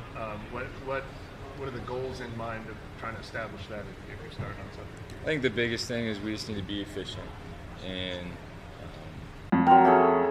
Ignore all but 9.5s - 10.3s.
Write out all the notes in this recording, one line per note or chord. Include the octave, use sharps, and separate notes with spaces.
F2
F#3 A#4 G5 C6
A3 C#4 G#4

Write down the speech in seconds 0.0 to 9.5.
Um, what what what are the goals in mind of trying to establish that if, if you're starting on something? I think the biggest thing is we just need to be efficient, and um,